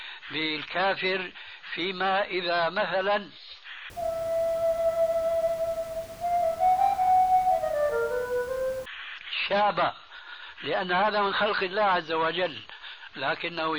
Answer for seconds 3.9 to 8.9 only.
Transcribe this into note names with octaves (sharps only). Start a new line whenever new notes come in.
F5
E5
F5
E5
F#5
G5
F#5
E5
D#5
D5
A#4
B4
B4
C5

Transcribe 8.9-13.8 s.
شاب لأن هذا من خلق الله عز وجل. لكنه